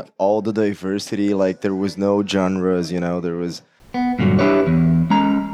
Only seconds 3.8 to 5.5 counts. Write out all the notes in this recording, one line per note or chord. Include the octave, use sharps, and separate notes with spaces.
B3
G2 A#2 D3 F#3
D4 E4 G4 B4 C#5
E2
G#3 C#4 A#5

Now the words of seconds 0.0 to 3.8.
like all the diversity, like there was no genres, you know, there was